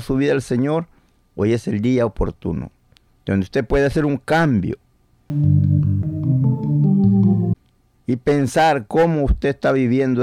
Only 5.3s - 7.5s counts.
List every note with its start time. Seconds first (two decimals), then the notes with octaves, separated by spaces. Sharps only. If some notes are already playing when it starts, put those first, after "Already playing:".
Already playing: D3
5.44 G2
5.64 D3
5.83 G2
6.03 D#3
6.23 C3
6.44 A3
6.63 D3
6.84 G3
7.04 A2
7.23 F3